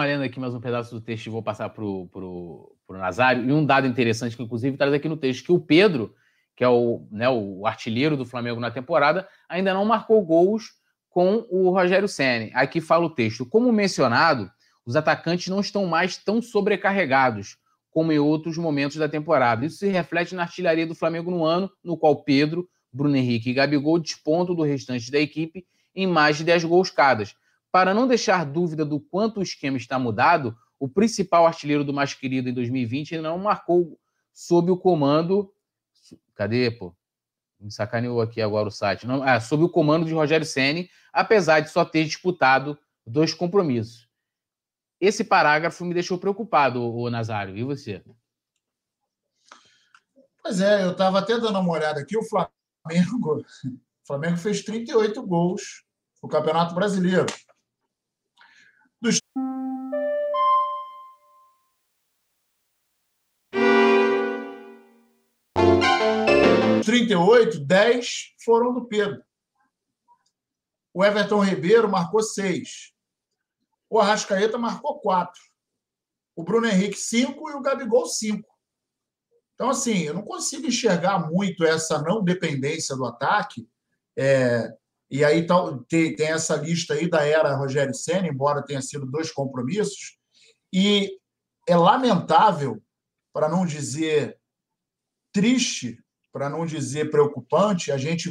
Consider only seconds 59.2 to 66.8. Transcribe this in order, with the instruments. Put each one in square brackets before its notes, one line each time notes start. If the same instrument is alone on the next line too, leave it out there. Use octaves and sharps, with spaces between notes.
[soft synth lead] C4
D5
C6
[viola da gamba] A#3 C#4 B4 [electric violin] G4
[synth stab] F#2 A3 F4
F#5 G5 C6 F6
A3
C#2 F4 D5 E7
A2 F#3 A#3 C4
A2 C4